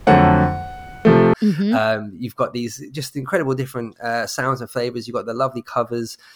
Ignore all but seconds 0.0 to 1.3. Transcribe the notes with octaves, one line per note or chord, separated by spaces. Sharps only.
F2 D3 F#3 A3 F#5
C3 F3 A3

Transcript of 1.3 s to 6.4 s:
Mhm. Um, you've got these just incredible different uh, sounds and flavors. You've got the lovely covers,